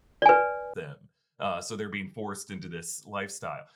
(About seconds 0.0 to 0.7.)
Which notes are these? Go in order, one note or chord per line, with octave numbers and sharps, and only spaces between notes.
B4 D5 G#5